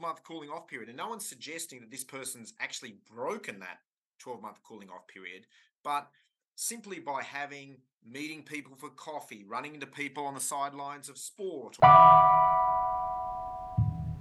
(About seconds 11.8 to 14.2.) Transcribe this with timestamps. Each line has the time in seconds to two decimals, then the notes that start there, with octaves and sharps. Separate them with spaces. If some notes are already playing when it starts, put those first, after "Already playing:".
11.82 E5 F#5 B5 D6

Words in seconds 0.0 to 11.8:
month cooling off period. And no one's suggesting that this person's actually broken that 12 month cooling off period, but simply by having meeting people for coffee, running into people on the sidelines of sport